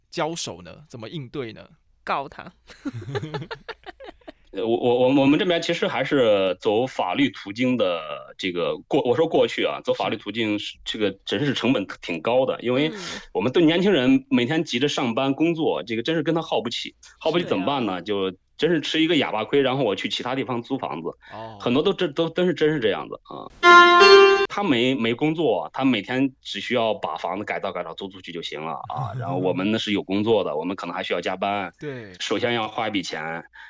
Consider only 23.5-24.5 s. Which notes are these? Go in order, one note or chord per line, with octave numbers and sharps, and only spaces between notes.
F4
G4